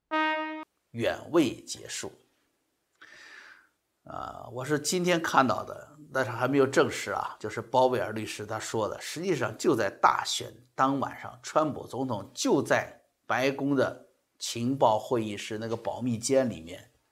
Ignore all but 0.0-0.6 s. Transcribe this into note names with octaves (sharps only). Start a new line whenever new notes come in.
D#4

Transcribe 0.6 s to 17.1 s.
远未结束。啊，我是今天看到的，但是还没有证实啊。就是鲍威尔律师他说的，实际上就在大选当晚上，川普总统就在白宫的情报会议室那个保密间里面，